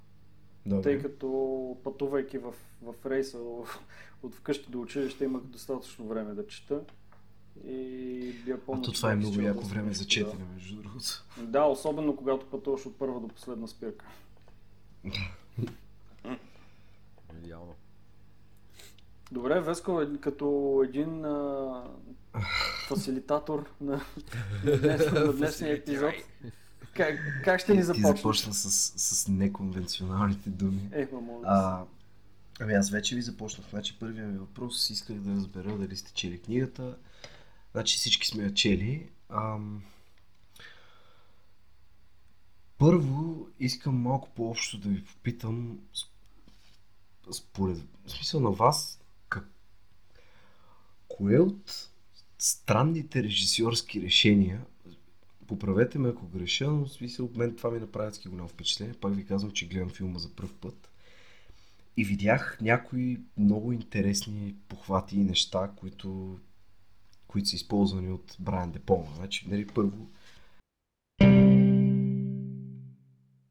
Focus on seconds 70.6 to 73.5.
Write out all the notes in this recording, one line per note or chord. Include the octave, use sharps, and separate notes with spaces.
C3 G3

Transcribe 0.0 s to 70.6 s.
Добре. тъй като пътувайки в, в рейса от вкъщи до училище имах достатъчно време да чета. И А то че това е много яко време за четене, между другото. Да. особено когато пътуваш от първа до последна спирка. Идеално. Добре, Веско, е- като един а, фасилитатор на, на, днес, на днесния епизод, как, как ще ни Ти започнеш? започна с, с неконвенционалните думи. Е, мамо, А, ами аз вече ви започнах. Значи първият ми въпрос исках да разбера дали сте чели книгата. Значи всички сме я чели. Ам... Първо искам малко по-общо да ви попитам според смисъл на вас как... кое от странните режисьорски решения поправете ме ако греша, но в смисъл мен това ми направи адски голямо впечатление. Пак ви казвам, че гледам филма за първ път. И видях някои много интересни похвати и неща, които, които са използвани от Брайан Деполма. Значи, нали, първо,